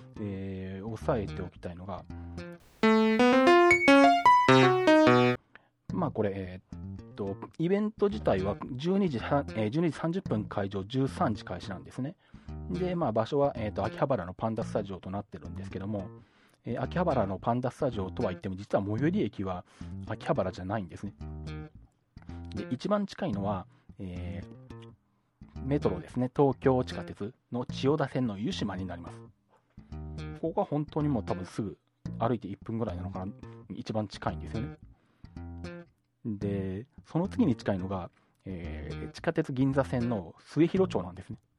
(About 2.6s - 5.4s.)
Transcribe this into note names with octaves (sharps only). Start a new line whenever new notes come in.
A3
B3
C4
F4
C#7
C#4
F5
B5
C3
F#4
D#4
B2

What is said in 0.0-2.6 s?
えー押さえておきたいのが、